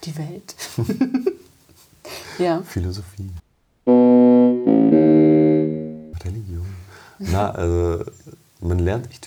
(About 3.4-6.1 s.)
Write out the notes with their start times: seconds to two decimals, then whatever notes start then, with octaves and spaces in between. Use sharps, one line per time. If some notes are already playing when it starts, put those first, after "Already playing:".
3.87 B2
4.66 A1
4.91 D#2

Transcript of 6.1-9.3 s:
Religion. Na, also man lernt echt